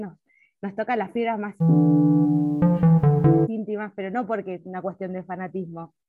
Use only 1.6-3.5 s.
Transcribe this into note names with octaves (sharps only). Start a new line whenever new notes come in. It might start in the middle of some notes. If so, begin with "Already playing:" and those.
Already playing: E3
D3
F3
E3
D3
D3 E3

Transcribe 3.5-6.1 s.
íntimas, pero no porque es una cuestión de fanatismo,